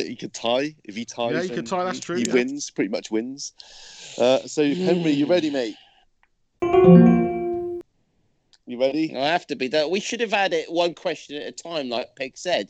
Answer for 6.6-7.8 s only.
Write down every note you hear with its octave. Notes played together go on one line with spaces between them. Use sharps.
F4
F#4
F3
A#3
F4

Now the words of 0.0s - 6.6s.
He could tie. If he ties, Yeah, he then could tie, that's he- true, He yeah. wins, pretty much wins. Uh, so, Henry, you ready, mate?